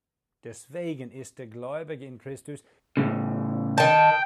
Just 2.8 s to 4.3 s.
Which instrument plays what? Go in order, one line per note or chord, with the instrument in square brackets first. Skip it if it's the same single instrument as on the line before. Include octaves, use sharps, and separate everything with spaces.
[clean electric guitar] A2 C#3
[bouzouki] D#3 A5 [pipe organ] G5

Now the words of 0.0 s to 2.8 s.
Deswegen ist der Gläubige in Christus